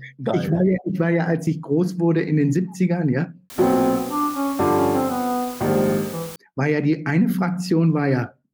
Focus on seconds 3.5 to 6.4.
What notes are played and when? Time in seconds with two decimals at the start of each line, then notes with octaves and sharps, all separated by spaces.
3.58 B1 A#2 F#3 B3 C4
4.09 D4
4.34 C#4
4.59 G2 D3 F3 D4
4.76 C#4
4.93 C4
5.09 B3
5.60 A#1 G#2 D#3 F3 G3
6.11 E3